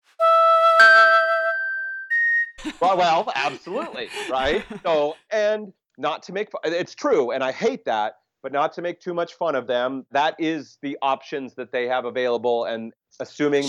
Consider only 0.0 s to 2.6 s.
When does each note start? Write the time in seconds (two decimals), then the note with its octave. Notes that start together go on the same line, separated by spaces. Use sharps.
0.20 E5
0.80 G6
2.11 A#6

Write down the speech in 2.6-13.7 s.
well, well, absolutely, right? So, and not to make it's true, and I hate that, but not to make too much fun of them. That is the options that they have available, and assuming sure.